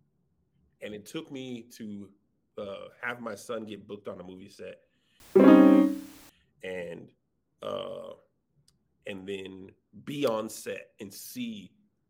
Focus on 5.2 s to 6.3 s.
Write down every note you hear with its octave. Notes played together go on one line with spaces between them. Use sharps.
G3 C4 C#4 D#4